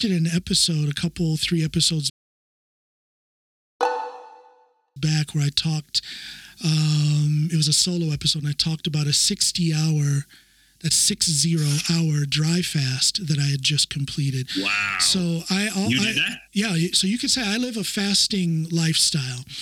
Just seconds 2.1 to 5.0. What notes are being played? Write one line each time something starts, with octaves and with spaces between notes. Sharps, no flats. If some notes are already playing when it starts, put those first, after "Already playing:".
B4 G#5 A5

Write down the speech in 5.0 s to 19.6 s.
back, where I talked. Um, it was a solo episode, and I talked about a 60 hour, that six zero hour dry fast that I had just completed. wow So I, all, you I did that yeah, so you could say I live a fasting lifestyle.